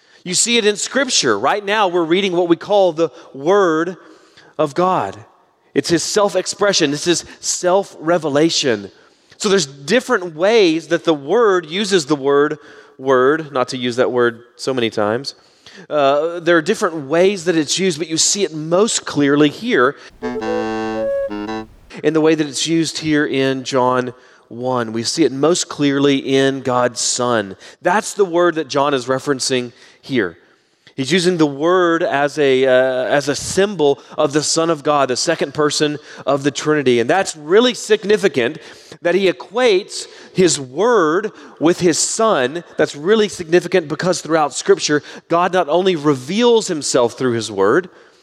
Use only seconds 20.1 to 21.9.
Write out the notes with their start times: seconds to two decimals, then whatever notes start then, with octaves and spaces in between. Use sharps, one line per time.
20.22 B2 A4
20.34 A4
20.41 A2
20.46 B4
20.94 C#5
21.30 G#2
21.47 A2